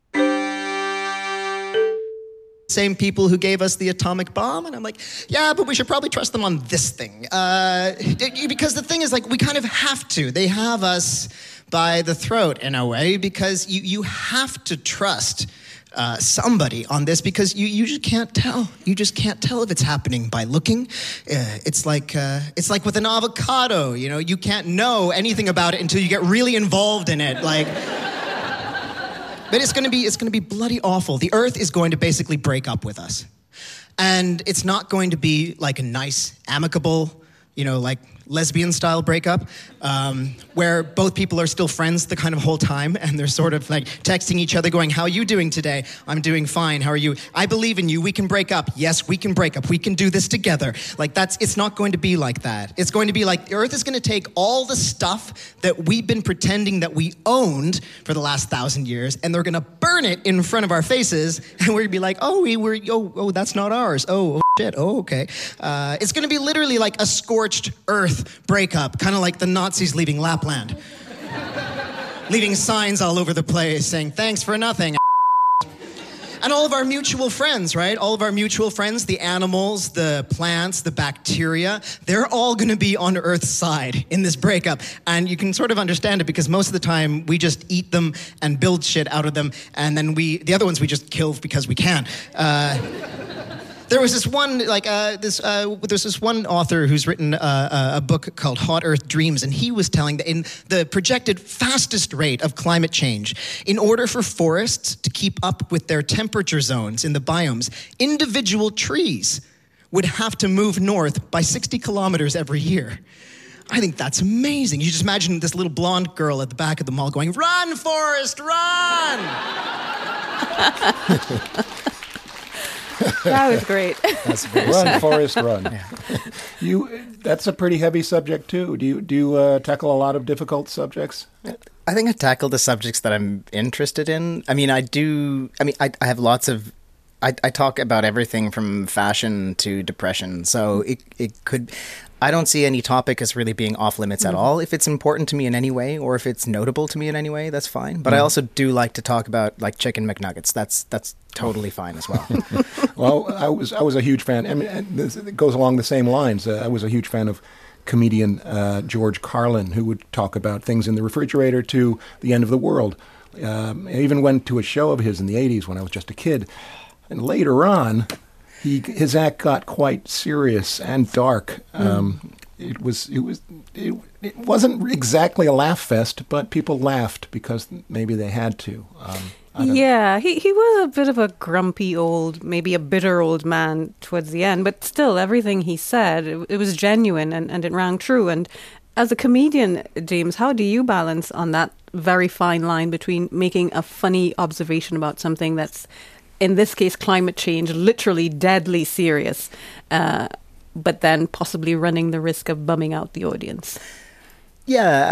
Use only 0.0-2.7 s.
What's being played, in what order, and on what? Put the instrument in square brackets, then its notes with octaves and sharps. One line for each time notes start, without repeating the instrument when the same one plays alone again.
[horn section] G3 G4 [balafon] D4 C5
[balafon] A4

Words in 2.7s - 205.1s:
same people who gave us the atomic bomb? And I'm like, yeah, but we should probably trust them on this thing. Uh, because the thing is, like, we kind of have to. They have us by the throat in a way because you, you have to trust uh, somebody on this because you, you just can't tell. You just can't tell if it's happening by looking. Uh, it's like uh, it's like with an avocado. You know, you can't know anything about it until you get really involved in it. Like. But it's gonna be it's gonna be bloody awful. The earth is going to basically break up with us. And it's not going to be like a nice, amicable, you know, like lesbian style breakup, um, where both people are still friends the kind of whole time and they're sort of like texting each other going, How are you doing today? I'm doing fine. How are you? I believe in you. We can break up. Yes, we can break up. We can do this together. Like that's it's not going to be like that. It's going to be like the earth is going to take all the stuff that we've been pretending that we owned for the last thousand years and they're going to burn it in front of our faces and we're going to be like, oh, we were, oh, oh, that's not ours. Oh, oh shit. Oh, okay. Uh, it's going to be literally like a scorched earth breakup, kind of like the Nazis leaving Lapland. leaving signs all over the place saying, thanks for nothing. And all of our mutual friends, right? All of our mutual friends, the animals, the plants, the bacteria, they're all gonna be on Earth's side in this breakup. And you can sort of understand it because most of the time we just eat them and build shit out of them. And then we, the other ones we just kill because we can. Uh, there was this one like uh, this uh, there's this one author who's written uh, a book called hot earth dreams and he was telling that in the projected fastest rate of climate change in order for forests to keep up with their temperature zones in the biomes individual trees would have to move north by 60 kilometers every year I think that's amazing. You just imagine this little blonde girl at the back of the mall going, Run, Forest, run! That was great. That's very Run, Forrest, run. You. That's a pretty heavy subject too. Do you do you uh, tackle a lot of difficult subjects? I think I tackle the subjects that I'm interested in. I mean, I do. I mean, I, I have lots of. I, I talk about everything from fashion to depression, so it it could. I don't see any topic as really being off limits at all. If it's important to me in any way, or if it's notable to me in any way, that's fine. But I also do like to talk about like chicken McNuggets. That's that's totally fine as well. Well, I was I was a huge fan. I mean, this, it goes along the same lines. Uh, I was a huge fan of comedian uh, George Carlin, who would talk about things in the refrigerator to the end of the world. Um, I even went to a show of his in the '80s when I was just a kid, and later on, he his act got quite serious and dark. Um, it was it was it, it wasn't exactly a laugh fest, but people laughed because maybe they had to. Um, Yeah, he, he was a bit of a grumpy old, maybe a bitter old man towards the end, but still, everything he said, it, it was genuine and, and it rang true. And as a comedian, James, how do you balance on that very fine line between making a funny observation about something that's, in this case, climate change, literally deadly serious, uh, but then possibly running the risk of bumming out the audience? Yeah,